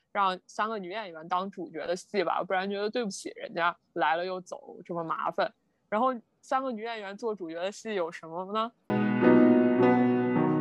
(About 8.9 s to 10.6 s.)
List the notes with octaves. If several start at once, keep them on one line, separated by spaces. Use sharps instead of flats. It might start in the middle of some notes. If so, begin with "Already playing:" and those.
Already playing: B2 G#3 B3 D#4
A#2 F#3 B3 D#4
B2 F#3 B3
D#3 F#3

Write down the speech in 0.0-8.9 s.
让三个女演员当主角的戏吧，不然觉得对不起人家来了又走这么麻烦。然后三个女演员做主角的戏有什么呢？